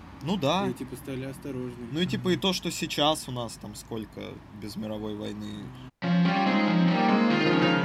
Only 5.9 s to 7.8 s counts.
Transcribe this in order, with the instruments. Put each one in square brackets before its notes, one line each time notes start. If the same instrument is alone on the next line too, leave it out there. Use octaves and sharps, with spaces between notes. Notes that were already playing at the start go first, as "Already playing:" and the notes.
[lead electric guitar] F3 [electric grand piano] C#4 F4
[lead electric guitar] G3 [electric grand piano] C#4 F4
[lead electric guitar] G#3 [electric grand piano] C4 D#4
[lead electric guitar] F3 [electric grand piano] C#4
[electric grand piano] C4
[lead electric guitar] G3
[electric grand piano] A#3
[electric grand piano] G#3 C4 [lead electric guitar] A#3
[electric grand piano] D#3 [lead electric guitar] F4
[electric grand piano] D#3
C#3 F3
[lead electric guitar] C#4
[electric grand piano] C#3 F3 [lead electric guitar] D#4